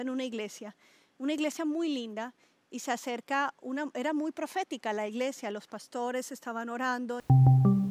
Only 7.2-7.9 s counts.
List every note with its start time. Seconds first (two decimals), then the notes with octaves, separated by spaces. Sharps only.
7.30 C3
7.47 C3
7.65 G3